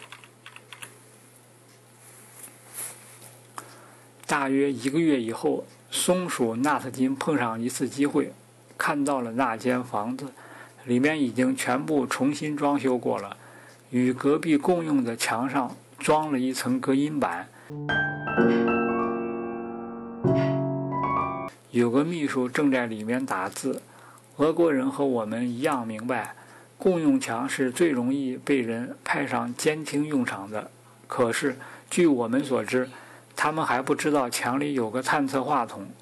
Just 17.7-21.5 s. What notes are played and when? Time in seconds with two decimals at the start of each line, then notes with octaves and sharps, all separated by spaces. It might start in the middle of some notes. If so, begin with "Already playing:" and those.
Already playing: D3
17.89 G6
18.27 E6
18.36 A#2 F#3 A#3 C#4 F#6
18.68 E6
18.89 C#6
18.99 D6
20.24 C#3 F#3 C#4 E4
20.92 B5
21.03 C#6
21.17 D6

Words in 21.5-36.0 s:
有个秘书正在里面打字。俄国人和我们一样明白，共用墙是最容易被人派上监听用场的。可是，据我们所知，他们还不知道墙里有个探测话筒。